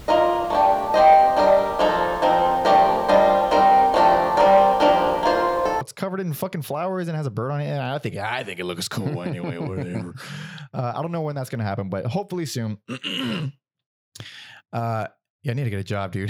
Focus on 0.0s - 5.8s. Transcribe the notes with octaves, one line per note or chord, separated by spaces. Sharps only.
A#3 F4 A#4 D#5
A3 D4 G4
C4 G4 C5 D#5
G3 D4 G4 A#4 D#5
F3 A#3 D#4 A4
F3 C4 D#4 A#4
F3 A3 D4 G4 A#4
G3 D4 F4 C5 D#5
G3 C4 D#4 A#4
F3 A3 D4 G4 A#4
G3 C4 D#4 A#4 D5
F3 A#3 D4 G4 A#4
A#3 F4 C5
A4